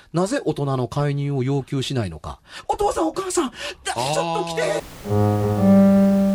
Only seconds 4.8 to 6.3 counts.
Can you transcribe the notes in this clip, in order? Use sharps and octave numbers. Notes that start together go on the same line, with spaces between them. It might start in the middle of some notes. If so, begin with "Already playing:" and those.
G#2
G3